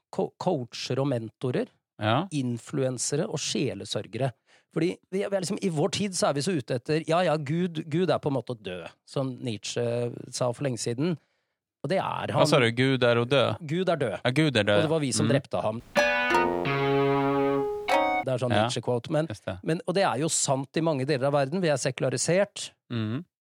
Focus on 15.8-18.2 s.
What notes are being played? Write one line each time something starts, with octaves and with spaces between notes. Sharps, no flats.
B3 D5 G#5
F2 F4 A#4
C#3 G#4
C4 C#4 D#4 F#5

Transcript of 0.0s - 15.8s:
Co coacher og mentorer. Ja. Influensere og sjelesørgere. Fordi vi er vi liksom, I vår tid så er vi så ute etter Ja, ja, Gud, Gud er på en måte død, som Nietzsche sa for lenge siden. Og det er han. Hva sa du? Gud er å dø? Gud er død. Ja, Gud er død. Og det var vi som Mm, drepte ham.